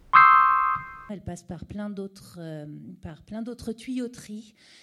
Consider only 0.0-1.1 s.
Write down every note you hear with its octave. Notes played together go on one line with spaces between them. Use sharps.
C6 C#6 D#6 E6 G6 C7